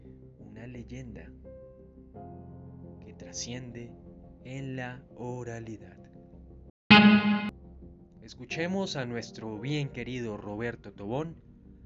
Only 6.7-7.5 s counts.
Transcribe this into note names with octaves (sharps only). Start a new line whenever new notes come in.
G#3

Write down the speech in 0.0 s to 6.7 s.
una leyenda que trasciende en la oralidad.